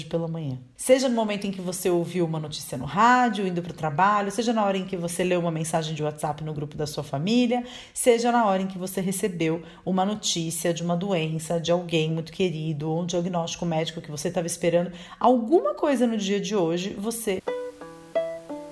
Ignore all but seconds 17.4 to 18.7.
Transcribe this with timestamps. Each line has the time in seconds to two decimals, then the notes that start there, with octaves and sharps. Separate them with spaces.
17.47 D4 B4
17.81 E3
18.15 E3 E5
18.49 D4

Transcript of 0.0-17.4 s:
pela manhã. Seja no momento em que você ouviu uma notícia no rádio, indo para o trabalho, seja na hora em que você leu uma mensagem de WhatsApp no grupo da sua família, seja na hora em que você recebeu uma notícia de uma doença de alguém muito querido, ou um diagnóstico médico que você estava esperando, alguma coisa no dia de hoje você